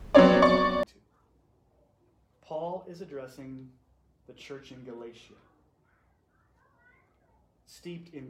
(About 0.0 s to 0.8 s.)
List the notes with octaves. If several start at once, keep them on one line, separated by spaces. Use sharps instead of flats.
F#3 B3 C4 C#5 D5
D5 C#6